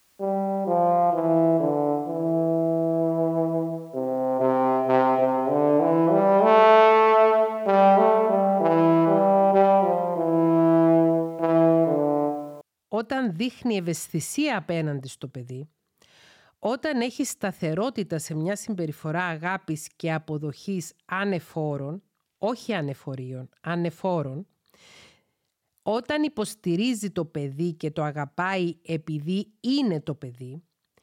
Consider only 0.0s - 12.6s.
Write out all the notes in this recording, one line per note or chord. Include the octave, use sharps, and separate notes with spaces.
G3
F3
E3
D3
E3
C3
C3
C3
C3
D3
E3
G3
A3
G3
A3
G3
E3
G3
G3
F3
E3
E3
D3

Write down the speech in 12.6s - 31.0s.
όταν δείχνει ευαισθησία απέναντι στο παιδί, όταν έχει σταθερότητα σε μια συμπεριφορά αγάπης και αποδοχής ανεφόρων, όχι ανεφορίων, ανεφόρων, όταν υποστηρίζει το παιδί και το αγαπάει επειδή είναι το παιδί,